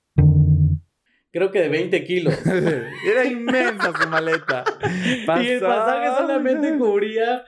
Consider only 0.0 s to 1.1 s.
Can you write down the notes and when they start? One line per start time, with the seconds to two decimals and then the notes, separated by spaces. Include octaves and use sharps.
0.18 F2 D3 D#3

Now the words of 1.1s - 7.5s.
creo que de 20 kilos. Era inmensa su maleta. Y el pasaje solamente cubría.